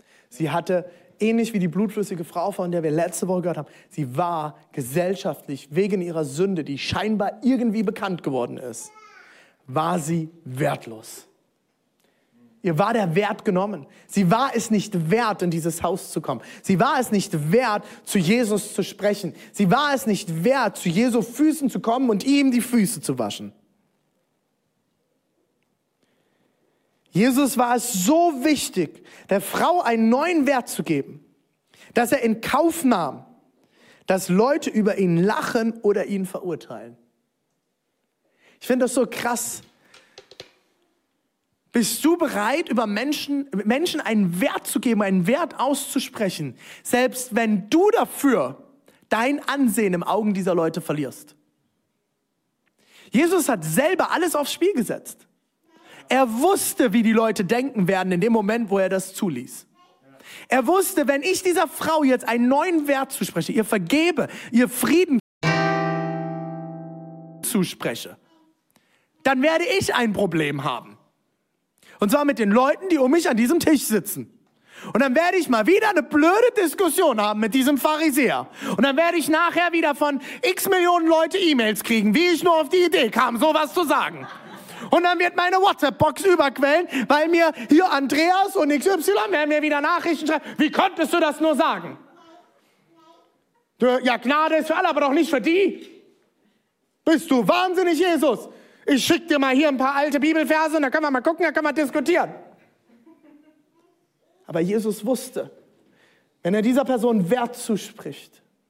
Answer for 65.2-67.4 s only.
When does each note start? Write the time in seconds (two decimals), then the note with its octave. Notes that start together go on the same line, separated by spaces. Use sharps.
65.43 E3 C4 D#4 G4